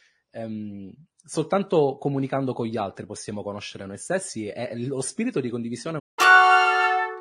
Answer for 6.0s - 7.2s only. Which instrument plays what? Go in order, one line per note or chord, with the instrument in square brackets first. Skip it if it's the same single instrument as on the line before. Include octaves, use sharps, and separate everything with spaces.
[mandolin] F#4 D6 F#6 [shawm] A4 [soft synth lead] F#5 [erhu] F6